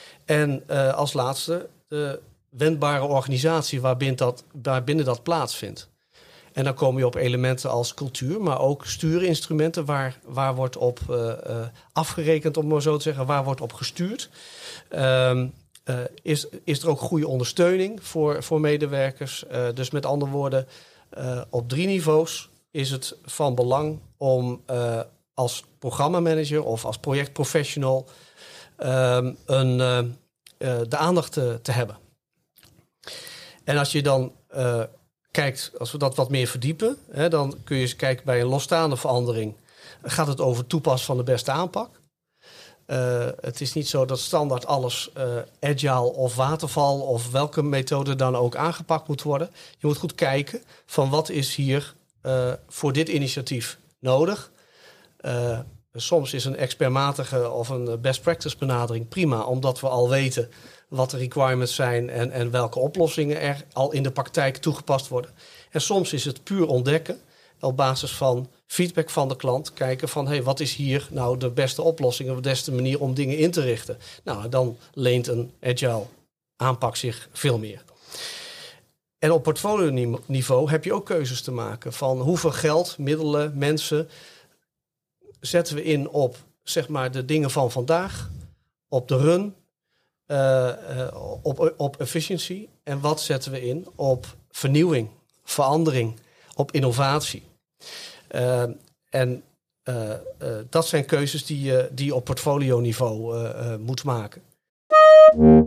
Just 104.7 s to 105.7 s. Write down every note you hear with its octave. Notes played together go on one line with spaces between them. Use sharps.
D#5
D#2